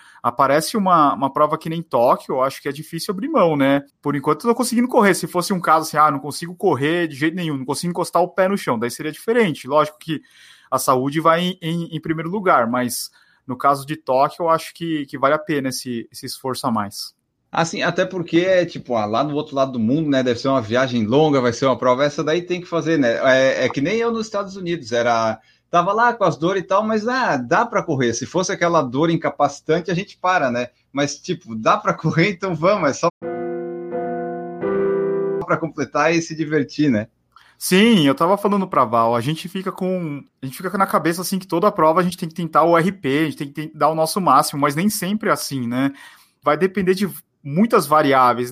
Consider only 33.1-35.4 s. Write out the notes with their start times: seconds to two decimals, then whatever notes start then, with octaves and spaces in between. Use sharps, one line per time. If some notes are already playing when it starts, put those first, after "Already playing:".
33.22 F3 B3 F4 B4
33.91 F3 B3 F4 B4
34.61 E3 G3 C4 G4 B4